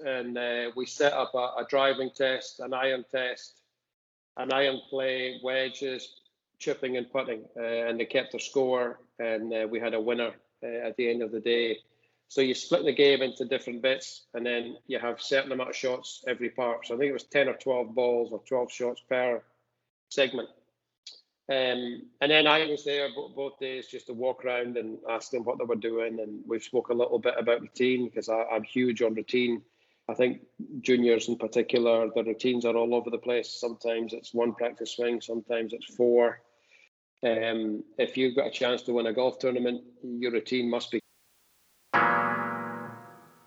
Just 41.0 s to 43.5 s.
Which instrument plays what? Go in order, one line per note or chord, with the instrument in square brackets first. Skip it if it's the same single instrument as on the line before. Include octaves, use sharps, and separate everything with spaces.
[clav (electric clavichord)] A#2 E3 F#3 G#3 A#3 B3